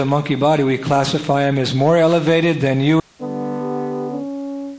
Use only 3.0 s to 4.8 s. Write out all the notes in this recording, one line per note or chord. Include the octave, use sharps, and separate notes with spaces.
D3 G3 B3
G4
C#4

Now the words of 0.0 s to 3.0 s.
monkey body, we classify him as more elevated than you